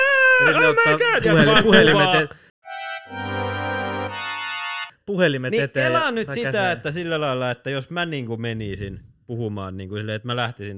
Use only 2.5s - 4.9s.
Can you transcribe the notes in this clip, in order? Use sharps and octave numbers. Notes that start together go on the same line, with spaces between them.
E5 F#5 G5
G2 G3 B3 C4 A#4 G5
F5 A5 A#5 C#6 D#6 F#6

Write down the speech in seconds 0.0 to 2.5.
Ja Oh ottaa God!" Ja puheli, vaan puhelimet, e-